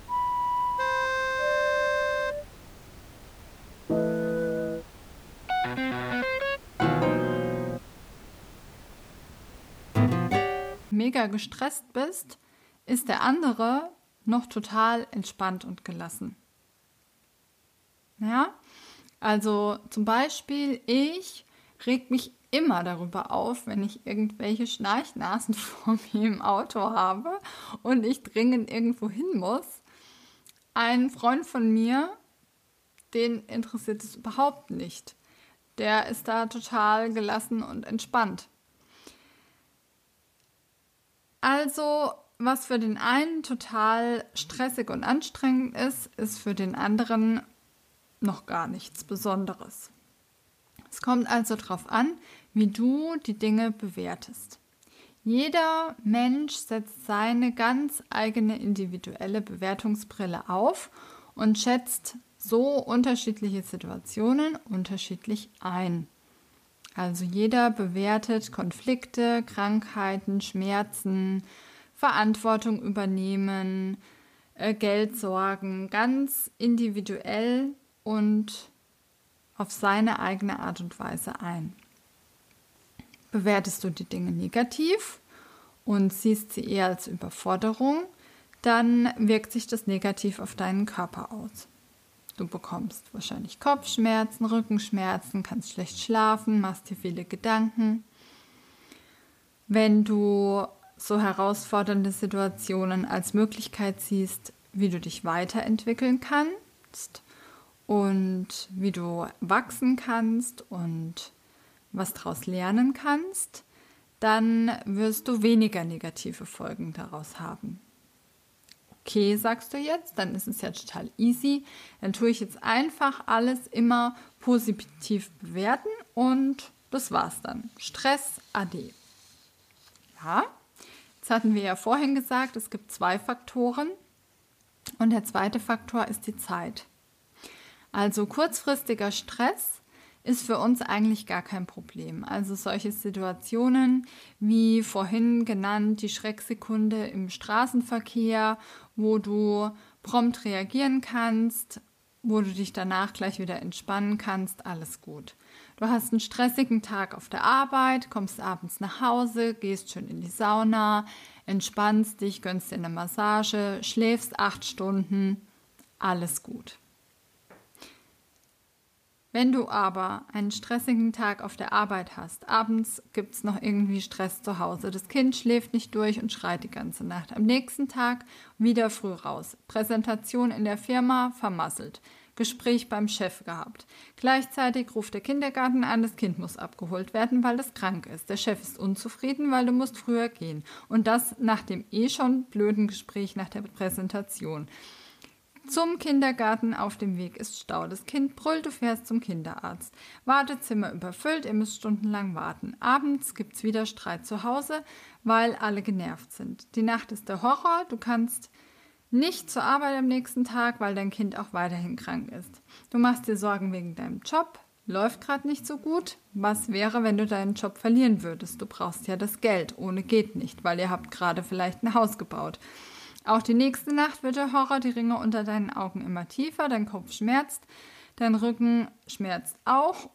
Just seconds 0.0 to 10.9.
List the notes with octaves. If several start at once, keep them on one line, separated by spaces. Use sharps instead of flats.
B5
C5
D5
E3 A3 B4 D#5
F#5
B2
C4
B2
B3
C5
C#5
D#2 B2 E3 F4 F#5
F#3 A#3 D#4 C5 G5
A2 D#3 E3 B3
B2 F3
G4 C#5 D5 F#5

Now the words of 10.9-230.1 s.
mega gestresst bist, ist der andere noch total entspannt und gelassen. Ja, also zum Beispiel, ich reg mich immer darüber auf, wenn ich irgendwelche Schnarchnasen vor mir im Auto habe und ich dringend irgendwo hin muss. Ein Freund von mir den interessiert es überhaupt nicht. Der ist da total gelassen und entspannt. Also, was für den einen total stressig und anstrengend ist, ist für den anderen noch gar nichts Besonderes. Es kommt also darauf an, wie du die Dinge bewertest. Jeder Mensch setzt seine ganz eigene individuelle Bewertungsbrille auf und schätzt so unterschiedliche Situationen unterschiedlich ein. Also jeder bewertet Konflikte, Krankheiten, Schmerzen, Verantwortung übernehmen, äh, Geldsorgen ganz individuell und auf seine eigene Art und Weise ein. Bewertest du die Dinge negativ und siehst sie eher als Überforderung, dann wirkt sich das negativ auf deinen Körper aus. Du bekommst wahrscheinlich Kopfschmerzen, Rückenschmerzen, kannst schlecht schlafen, machst dir viele Gedanken. Wenn du so herausfordernde Situationen als Möglichkeit siehst, wie du dich weiterentwickeln kannst und wie du wachsen kannst und was daraus lernen kannst, dann wirst du weniger negative Folgen daraus haben okay, sagst du jetzt, dann ist es ja total easy. Dann tue ich jetzt einfach alles immer positiv bewerten und das war's dann. Stress AD. Ja, jetzt hatten wir ja vorhin gesagt, es gibt zwei Faktoren und der zweite Faktor ist die Zeit. Also kurzfristiger Stress ist für uns eigentlich gar kein Problem. Also solche Situationen wie vorhin genannt, die Schrecksekunde im Straßenverkehr, wo du prompt reagieren kannst, wo du dich danach gleich wieder entspannen kannst, alles gut. Du hast einen stressigen Tag auf der Arbeit, kommst abends nach Hause, gehst schön in die Sauna, entspannst dich, gönnst dir eine Massage, schläfst acht Stunden, alles gut. Wenn du aber einen stressigen Tag auf der Arbeit hast, abends gibt es noch irgendwie Stress zu Hause, das Kind schläft nicht durch und schreit die ganze Nacht. Am nächsten Tag wieder früh raus. Präsentation in der Firma vermasselt. Gespräch beim Chef gehabt. Gleichzeitig ruft der Kindergarten an, das Kind muss abgeholt werden, weil es krank ist. Der Chef ist unzufrieden, weil du musst früher gehen. Und das nach dem eh schon blöden Gespräch nach der Präsentation. Zum Kindergarten auf dem Weg ist Stau. Das Kind brüllt, du fährst zum Kinderarzt. Wartezimmer überfüllt, ihr müsst stundenlang warten. Abends gibt's wieder Streit zu Hause, weil alle genervt sind. Die Nacht ist der Horror, du kannst nicht zur Arbeit am nächsten Tag, weil dein Kind auch weiterhin krank ist. Du machst dir Sorgen wegen deinem Job, läuft gerade nicht so gut. Was wäre, wenn du deinen Job verlieren würdest? Du brauchst ja das Geld. Ohne geht nicht, weil ihr habt gerade vielleicht ein Haus gebaut. Auch die nächste Nacht wird der Horror, die Ringe unter deinen Augen immer tiefer, dein Kopf schmerzt, dein Rücken schmerzt auch